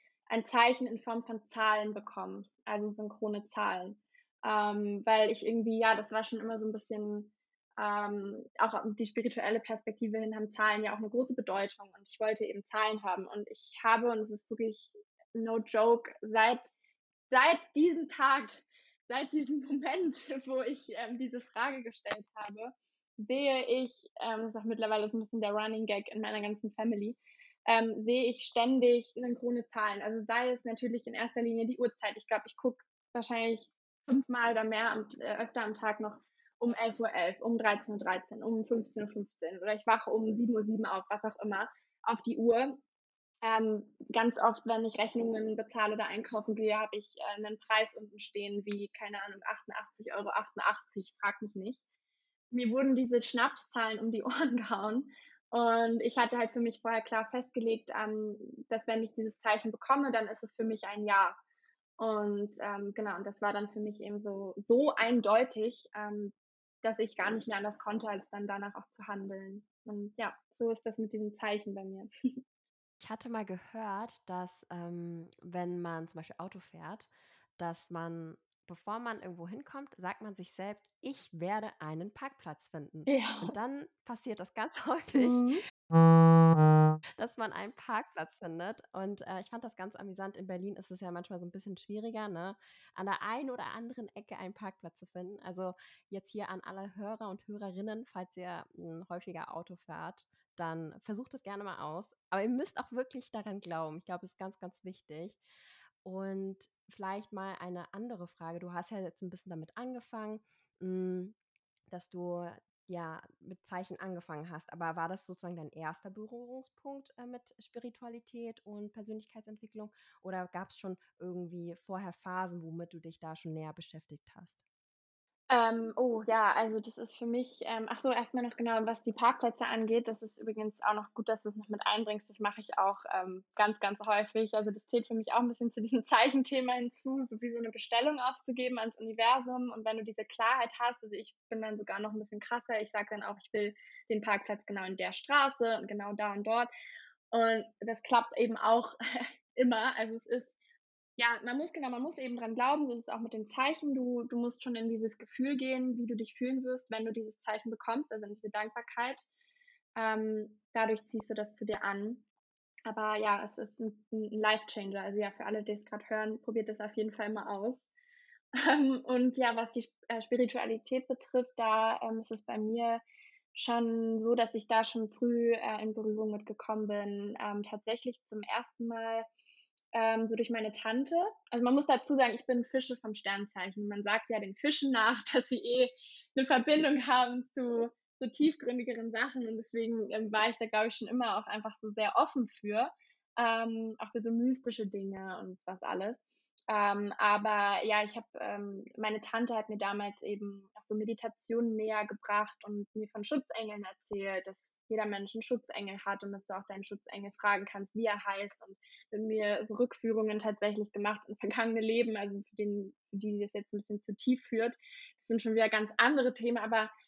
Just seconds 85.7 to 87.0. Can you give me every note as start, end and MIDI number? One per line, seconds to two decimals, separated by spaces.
85.93 86.52 52
86.55 86.90 51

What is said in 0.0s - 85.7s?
ein Zeichen in Form von Zahlen bekommen, also synchrone Zahlen. Ähm, weil ich irgendwie, ja, das war schon immer so ein bisschen ähm, auch die spirituelle Perspektive hin haben Zahlen ja auch eine große Bedeutung und ich wollte eben Zahlen haben und ich habe, und es ist wirklich no joke, seit, seit diesem Tag, seit diesem Moment, wo ich ähm, diese Frage gestellt habe, sehe ich, ähm, das ist auch mittlerweile so ein bisschen der Running Gag in meiner ganzen Family, ähm, sehe ich ständig synchrone Zahlen. Also sei es natürlich in erster Linie die Uhrzeit. Ich glaube, ich gucke wahrscheinlich fünfmal oder mehr am, äh, öfter am Tag noch um 11.11 Uhr, um 13.13 Uhr, um 15.15 Uhr oder ich wache um 7.07 Uhr auf, was auch immer, auf die Uhr. Ähm, ganz oft, wenn ich Rechnungen bezahle oder einkaufen gehe, habe ich äh, einen Preis unten stehen wie, keine Ahnung, 88,88 Euro, 88, frag mich nicht. Mir wurden diese Schnapszahlen um die Ohren gehauen und ich hatte halt für mich vorher klar festgelegt, ähm, dass wenn ich dieses Zeichen bekomme, dann ist es für mich ein Ja. Und ähm, genau, und das war dann für mich eben so, so eindeutig, ähm, dass ich gar nicht mehr anders konnte, als dann danach auch zu handeln. Und ja, so ist das mit diesem Zeichen bei mir. Ich hatte mal gehört, dass ähm, wenn man zum Beispiel Auto fährt, dass man bevor man irgendwo hinkommt, sagt man sich selbst, ich werde einen Parkplatz finden. Ja. Und dann passiert das ganz häufig, mhm.